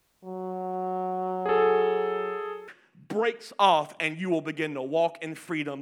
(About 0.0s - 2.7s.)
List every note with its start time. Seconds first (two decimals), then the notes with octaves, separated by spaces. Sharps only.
0.24 F#3
1.46 G#4 A4